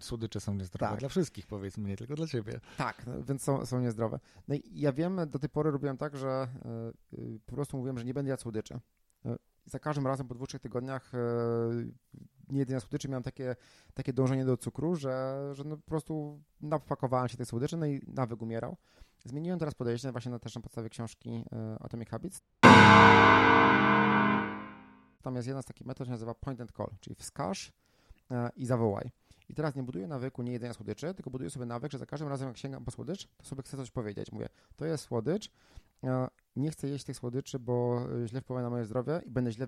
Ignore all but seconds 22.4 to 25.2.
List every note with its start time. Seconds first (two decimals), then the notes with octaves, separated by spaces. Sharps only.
22.63 C2 F2 G#2